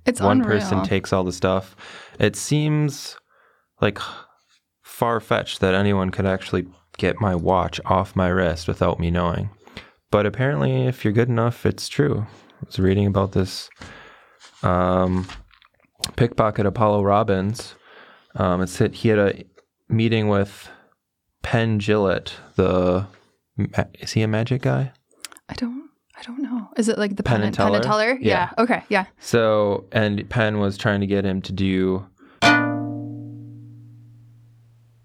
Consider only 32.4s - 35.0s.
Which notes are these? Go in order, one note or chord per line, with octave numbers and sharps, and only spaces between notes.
A#2 B3 D4 D#5